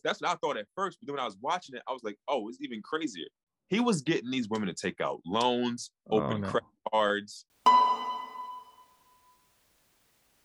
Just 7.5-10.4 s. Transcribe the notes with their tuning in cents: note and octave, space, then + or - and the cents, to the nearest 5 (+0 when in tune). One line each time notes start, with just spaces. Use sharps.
B5 +20